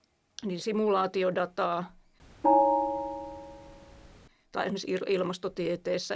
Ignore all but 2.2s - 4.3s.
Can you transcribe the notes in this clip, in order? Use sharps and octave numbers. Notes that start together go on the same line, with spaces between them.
D#4 E4 C#5 G#5 A#5